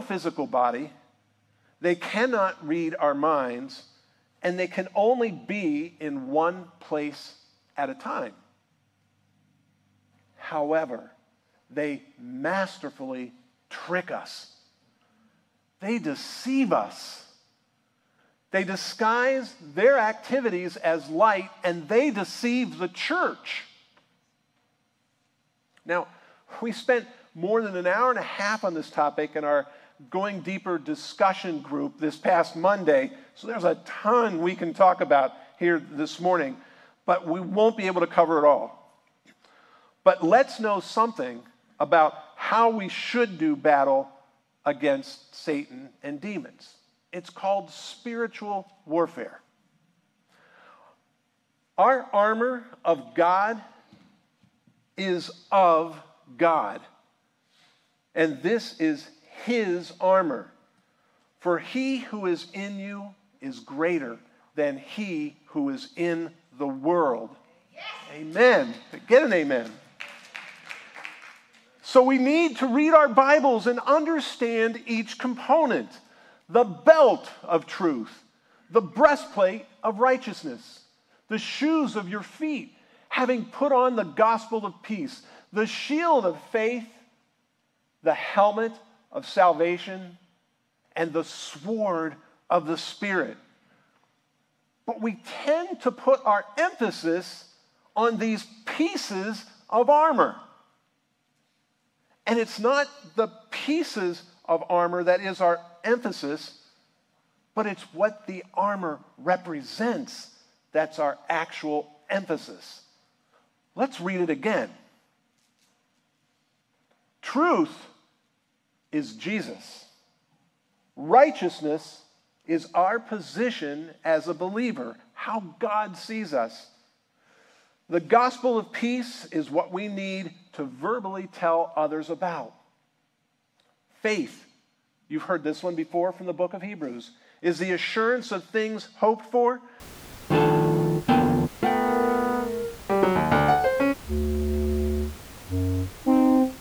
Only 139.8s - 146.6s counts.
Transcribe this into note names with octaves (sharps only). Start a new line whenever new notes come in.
D#3 F3 A3 D4 A4
E2 D3 F3 A#3 B3 G5
A3 B3 F4 A#4 F#5 G5
G3
F#3
D#2
D2
F#5
C5
C#4
D2
F#2
C4 D#4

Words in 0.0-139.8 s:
physical body, they cannot read our minds, and they can only be in one place at a time. However, they masterfully trick us, they deceive us. They disguise their activities as light and they deceive the church. Now, we spent more than an hour and a half on this topic in our Going Deeper discussion group this past Monday. So there's a ton we can talk about here this morning, but we won't be able to cover it all. But let's know something about how we should do battle against Satan and demons. It's called spiritual warfare. Our armor of God is of God. And this is his armor. For he who is in you is greater than he who is in the world. Yes. Amen. Get an amen. So we need to read our Bibles and understand each component the belt of truth, the breastplate of righteousness, the shoes of your feet, having put on the gospel of peace, the shield of faith, the helmet of salvation, and the sword of the Spirit. But we tend to put our emphasis on these pieces of armor. And it's not the pieces of armor that is our emphasis, but it's what the armor represents that's our actual emphasis. Let's read it again. Truth is Jesus. Righteousness is our position as a believer, how God sees us. The gospel of peace is what we need to verbally tell others about. Faith, you've heard this one before from the book of Hebrews, is the assurance of things hoped for,